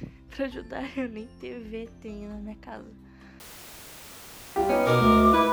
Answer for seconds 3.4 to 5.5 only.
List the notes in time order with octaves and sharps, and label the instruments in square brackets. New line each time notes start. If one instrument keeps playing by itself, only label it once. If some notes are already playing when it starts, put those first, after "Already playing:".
[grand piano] G3 F4 G4
[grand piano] B3 D#4 [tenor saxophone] C#4
[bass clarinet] B2 [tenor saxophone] A#4 [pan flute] D6
[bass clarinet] D2 [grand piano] G#3
[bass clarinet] E4 [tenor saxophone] B4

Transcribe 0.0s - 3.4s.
pra ajudar eu nem TV tenho na minha casa.